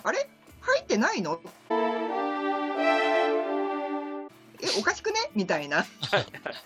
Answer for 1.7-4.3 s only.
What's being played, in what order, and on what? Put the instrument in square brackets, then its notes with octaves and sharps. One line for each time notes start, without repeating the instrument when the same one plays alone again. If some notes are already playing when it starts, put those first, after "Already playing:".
Already playing: [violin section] A#3 E4 A4
D4 G4
D4 F4 A4 E5 G5
D4 G4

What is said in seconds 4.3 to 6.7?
え、おかしくね？みたいな。